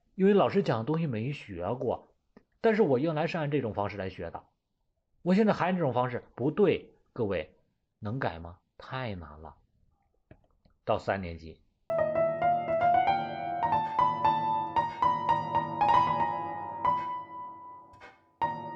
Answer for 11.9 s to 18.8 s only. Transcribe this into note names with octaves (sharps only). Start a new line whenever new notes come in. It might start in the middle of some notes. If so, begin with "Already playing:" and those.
Already playing: E5
D#5
E5
F5
E5
F5
F#5
G5
A#5
A5
B5
A5
A#5
B5
A#5
A#5
G#5
A#5
B5
B5
A#5
B5
A#5